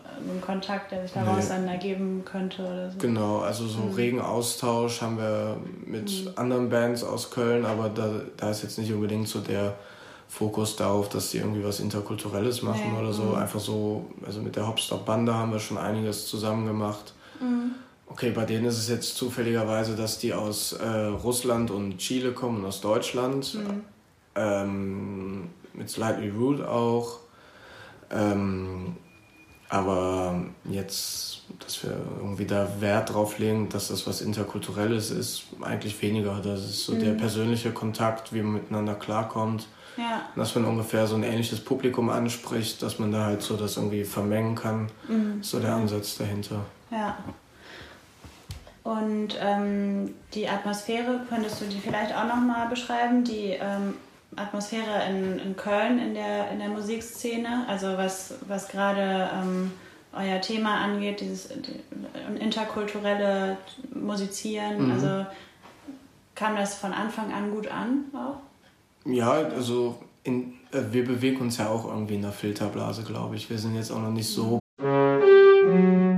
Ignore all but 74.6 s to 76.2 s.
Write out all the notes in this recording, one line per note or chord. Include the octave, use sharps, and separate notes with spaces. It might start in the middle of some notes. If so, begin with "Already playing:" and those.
C#3
G4
F#3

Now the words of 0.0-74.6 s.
ein Kontakt, der sich daraus nee. dann ergeben könnte oder so. Genau, also so mhm. regen Austausch haben wir mit mhm. anderen Bands aus Köln, aber da, da ist jetzt nicht unbedingt so der Fokus darauf, dass die irgendwie was Interkulturelles machen ja, oder so. Mhm. Einfach so, also mit der Hopstop-Bande haben wir schon einiges zusammen gemacht. Mhm. Okay, bei denen ist es jetzt zufälligerweise, dass die aus äh, Russland und Chile kommen und aus Deutschland. Mhm. Ähm, mit Slightly Rude auch. Ähm, aber jetzt, dass wir irgendwie da Wert drauf legen, dass das was Interkulturelles ist, eigentlich weniger. Das ist so mhm. der persönliche Kontakt, wie man miteinander klarkommt. Ja. Dass man ungefähr so ein ähnliches Publikum anspricht, dass man da halt so das irgendwie vermengen kann. Mhm. So der Ansatz dahinter. Ja. Und ähm, die Atmosphäre, könntest du die vielleicht auch nochmal beschreiben? Die ähm, Atmosphäre in, in Köln in der, in der Musikszene, also was, was gerade ähm, euer Thema angeht, dieses interkulturelle Musizieren, mhm. also kam das von Anfang an gut an auch? Ja, also in, äh, wir bewegen uns ja auch irgendwie in der Filterblase, glaube ich. Wir sind jetzt auch noch nicht so mhm.